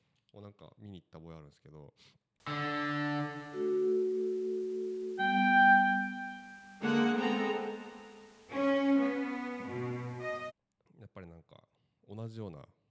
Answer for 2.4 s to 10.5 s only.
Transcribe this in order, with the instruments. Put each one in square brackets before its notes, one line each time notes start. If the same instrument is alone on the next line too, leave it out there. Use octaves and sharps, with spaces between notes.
[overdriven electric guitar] D3
[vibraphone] A3 F#4 A4
[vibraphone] G3 B3 [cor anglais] G5
[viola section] D3 G#3 A#3 F#5
G#3 B3 C4 A4 A#5
[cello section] C#4
B3
B2
D#5